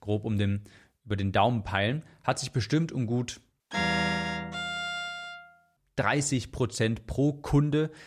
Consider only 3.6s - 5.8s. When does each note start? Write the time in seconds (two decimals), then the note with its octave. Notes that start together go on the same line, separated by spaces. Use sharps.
3.72 E2 G3 F5 A#5 G#6
4.53 F5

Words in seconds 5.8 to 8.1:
30 Prozent pro Kunde